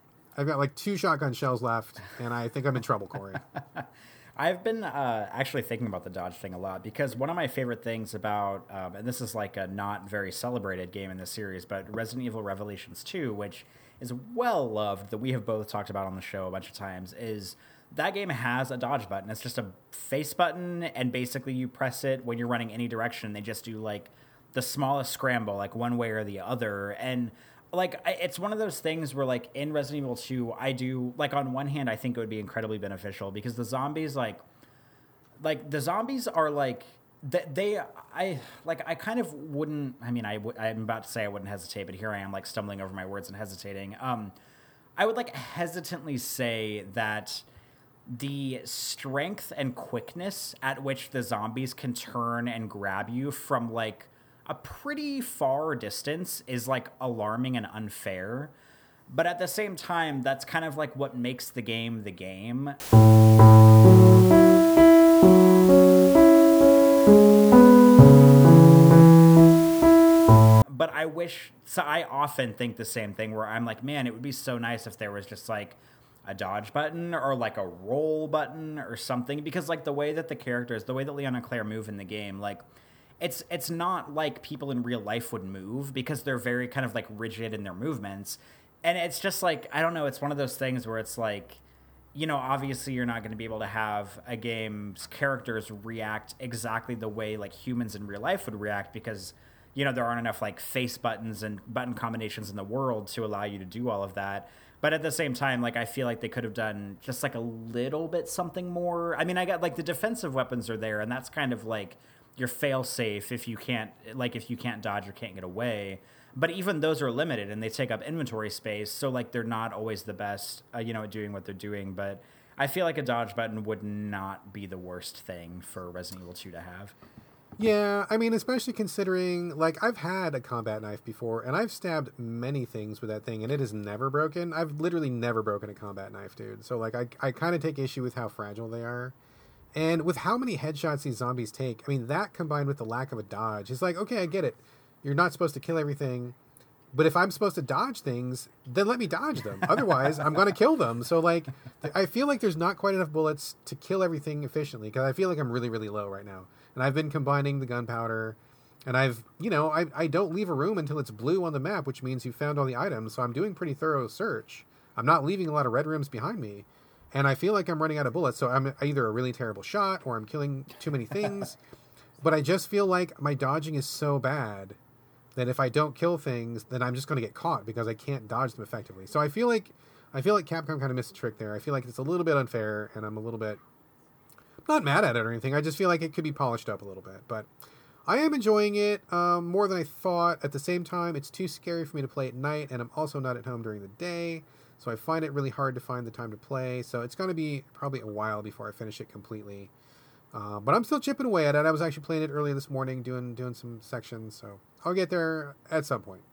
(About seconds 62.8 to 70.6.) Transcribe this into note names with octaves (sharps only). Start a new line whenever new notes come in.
A2
A2
F#3
E4
E4
F#3
C#4
E4
C#4
G#3
B3
C#3
E3
E3
E4
E4
A2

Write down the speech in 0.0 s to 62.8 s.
I've got like two shotgun shells left, and I think I'm in trouble, Corey. I've been uh, actually thinking about the dodge thing a lot because one of my favorite things about, um, and this is like a not very celebrated game in this series, but Resident Evil Revelations 2, which is well loved, that we have both talked about on the show a bunch of times, is that game has a dodge button. It's just a face button, and basically you press it when you're running any direction. They just do like the smallest scramble, like one way or the other. And like it's one of those things where like in Resident Evil 2 I do like on one hand I think it would be incredibly beneficial because the zombies like like the zombies are like they, they I like I kind of wouldn't I mean I w- I'm about to say I wouldn't hesitate but here I am like stumbling over my words and hesitating. Um I would like hesitantly say that the strength and quickness at which the zombies can turn and grab you from like a pretty far distance is like alarming and unfair. But at the same time, that's kind of like what makes the game the game.